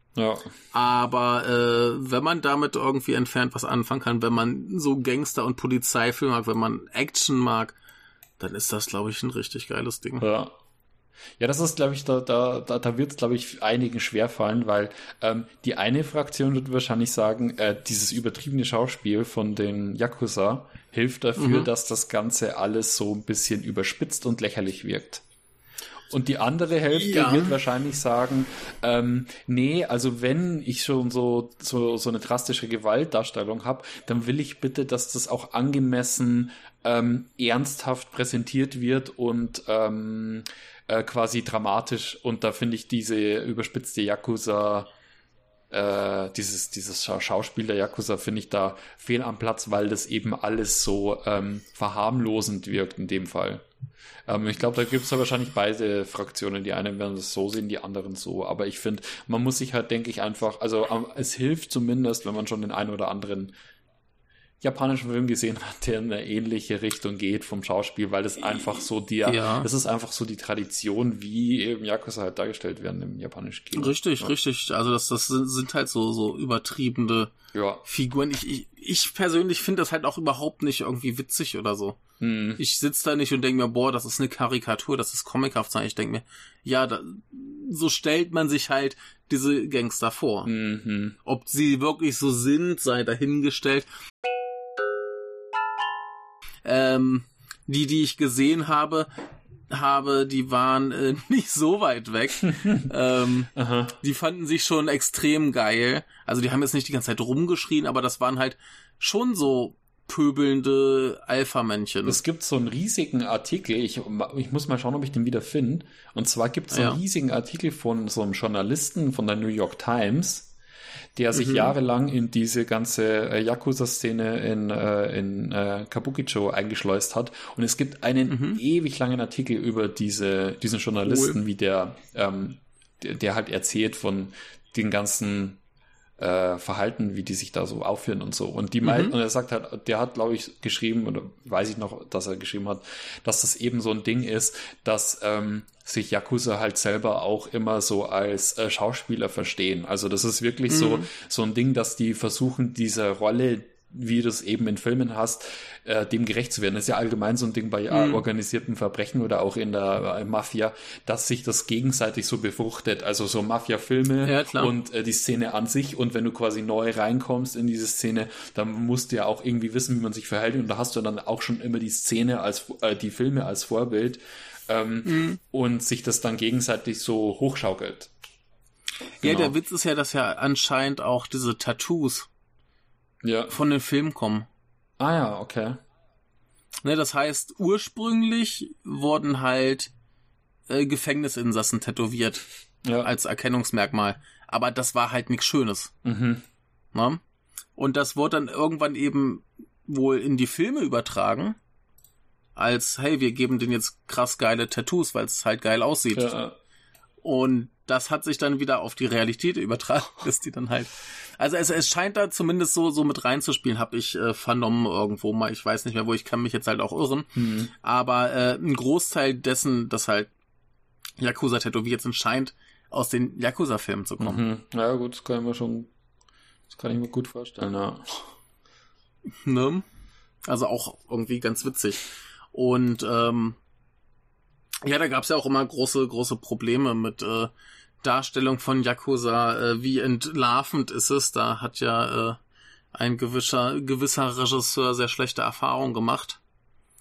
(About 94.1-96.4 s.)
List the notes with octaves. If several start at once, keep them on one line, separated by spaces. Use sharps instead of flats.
B4 F#5 D#7 E7 F#7
G#4 C5 E6 F#6 G6
A5 B5 E6 F6 A6 E7
G#5 B5 C6 A6 F7 G7